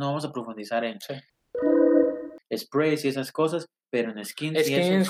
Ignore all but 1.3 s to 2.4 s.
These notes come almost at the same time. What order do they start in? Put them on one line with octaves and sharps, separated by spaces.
B4 D#5 D4 E4 C5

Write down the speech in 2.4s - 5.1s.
sprays y esas cosas, pero en skins, eso, skins, sí.